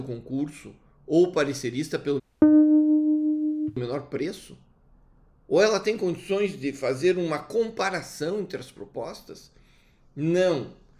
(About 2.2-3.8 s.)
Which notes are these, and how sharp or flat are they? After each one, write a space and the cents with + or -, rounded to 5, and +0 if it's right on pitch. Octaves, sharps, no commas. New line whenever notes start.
D#4 -35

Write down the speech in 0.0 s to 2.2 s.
concurso, ou o parecerista pelo